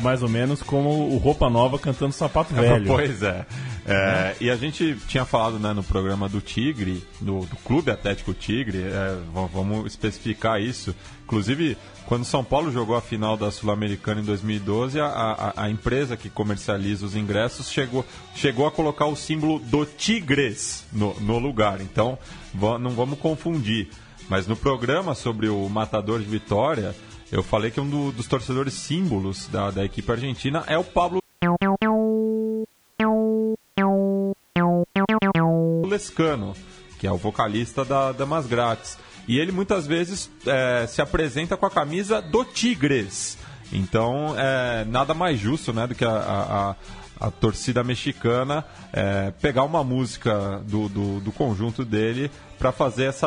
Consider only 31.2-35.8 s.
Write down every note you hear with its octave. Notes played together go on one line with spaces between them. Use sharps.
F3
G3
A3
A3
G3
F3
G3
A3
G3
E3